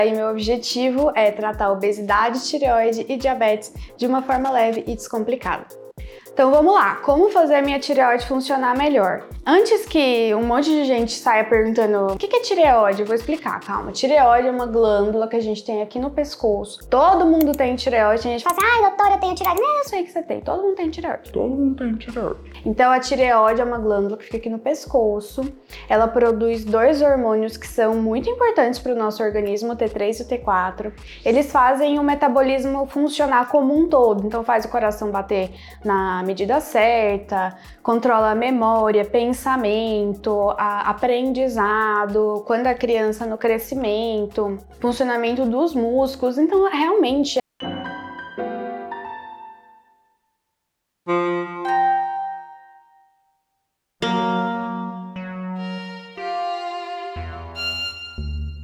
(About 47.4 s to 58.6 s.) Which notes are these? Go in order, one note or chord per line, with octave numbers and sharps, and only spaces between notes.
G1 F3 C4 F#7
B5 G6
G6
G3 A3 B3 F4 G4
A#5 A6
A5
F3
G5 A#5
F#3 A#3
F#3
A#4
F4 G4
E2
F6
D2